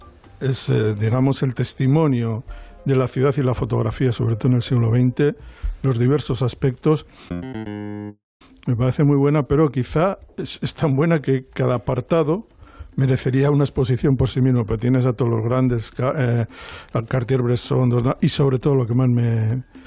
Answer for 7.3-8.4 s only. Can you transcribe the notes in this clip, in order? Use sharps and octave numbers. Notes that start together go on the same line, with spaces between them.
F2
C3
A2
G#2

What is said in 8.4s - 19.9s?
Me parece muy buena, pero quizá es, es tan buena que cada apartado merecería una exposición por sí mismo, pero tienes a todos los grandes, eh, al Cartier-Bresson, y sobre todo lo que más me,